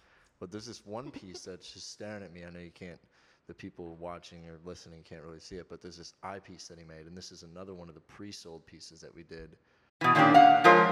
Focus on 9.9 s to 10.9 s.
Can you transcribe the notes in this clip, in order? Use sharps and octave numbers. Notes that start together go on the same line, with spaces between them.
B2 E3
A#2 D#3 A#3 C#4 D4 G4
F5 F#5
F3 G#3 F4 A#4 C5 C#5